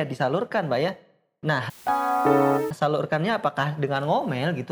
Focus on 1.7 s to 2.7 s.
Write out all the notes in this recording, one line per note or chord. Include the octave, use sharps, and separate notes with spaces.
B3 C#4 F#5 G#5
C#3 D#4 A4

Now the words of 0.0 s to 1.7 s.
disalurkan pak ya nah